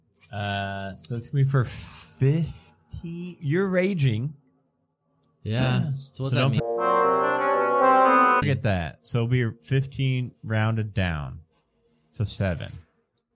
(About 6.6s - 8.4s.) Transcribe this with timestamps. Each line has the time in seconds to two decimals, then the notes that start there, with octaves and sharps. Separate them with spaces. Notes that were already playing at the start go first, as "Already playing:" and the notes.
Already playing: A#2
6.78 F#3 C4
7.04 C3
7.20 D4
7.29 G3
7.38 C#4
7.54 B2 C#4
7.79 G3 C4
8.04 A2 B3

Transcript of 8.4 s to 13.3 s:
forget that. So it'll be fifteen rounded down. So seven.